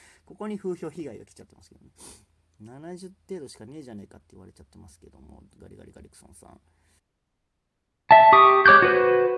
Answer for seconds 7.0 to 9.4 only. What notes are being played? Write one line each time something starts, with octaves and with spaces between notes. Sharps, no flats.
E5 A5
G4 C#6 D#6
G#3 C#5 D6 F#6 G6
F#4 B4 C5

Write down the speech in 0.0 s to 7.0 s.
ここに風評被害が来ちゃってますけどね。70程度しかねえじゃねえかって言われちゃってますけども、ガリガリガリクソンさん。